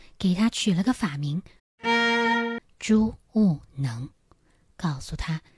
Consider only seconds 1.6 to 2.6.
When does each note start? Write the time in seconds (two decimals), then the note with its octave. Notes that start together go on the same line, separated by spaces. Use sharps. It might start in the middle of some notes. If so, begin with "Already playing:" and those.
1.82 A#3 A#4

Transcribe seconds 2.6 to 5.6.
猪悟能，告诉他